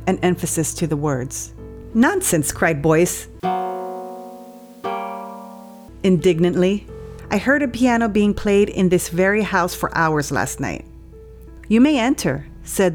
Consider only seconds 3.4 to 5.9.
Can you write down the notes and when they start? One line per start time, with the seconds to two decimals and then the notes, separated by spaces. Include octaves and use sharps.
3.43 F#3 A#3 B3 C5
4.84 G3 A#3 C#5 G5